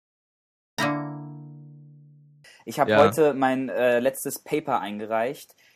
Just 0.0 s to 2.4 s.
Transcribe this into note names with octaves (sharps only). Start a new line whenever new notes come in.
D3 A#3 E4 A#5